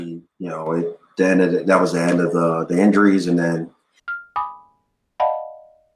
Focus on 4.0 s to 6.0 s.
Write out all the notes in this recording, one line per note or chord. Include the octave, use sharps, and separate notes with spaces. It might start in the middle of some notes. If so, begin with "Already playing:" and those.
F6
G#5 B5 D6 D#6
D5 D#5 F5 F#5 A5 B5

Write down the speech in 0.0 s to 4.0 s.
he, you know, it, the end of the, that was the end of the the injuries, and then